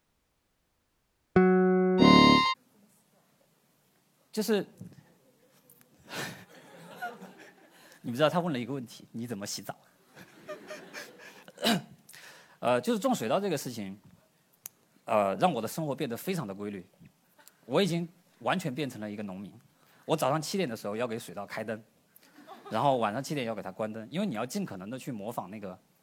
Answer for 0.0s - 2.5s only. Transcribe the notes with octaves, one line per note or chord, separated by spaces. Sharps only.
F#3
D1 A#5 C6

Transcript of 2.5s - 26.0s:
就是，你不知道他问了一个问题：你怎么洗澡？呃，就是种水稻这个事情，呃，让我的生活变得非常的规律。我已经完全变成了一个农民。我早上七点的时候要给水稻开灯，然后晚上七点要给它关灯，因为你要尽可能的去模仿那个